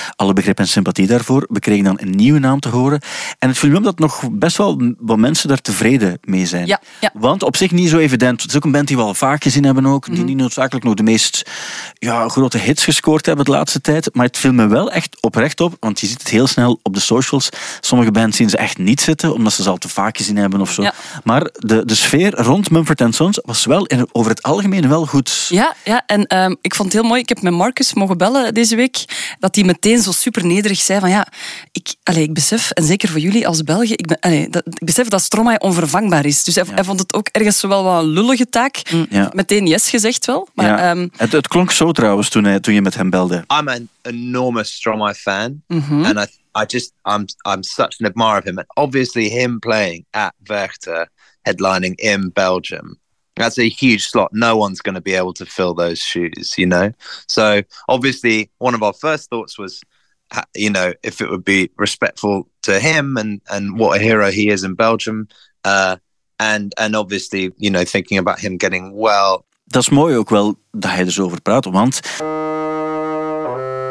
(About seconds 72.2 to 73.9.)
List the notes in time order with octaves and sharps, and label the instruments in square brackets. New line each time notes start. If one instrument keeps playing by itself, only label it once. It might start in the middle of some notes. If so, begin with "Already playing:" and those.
Already playing: [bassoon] D#3
B2
C3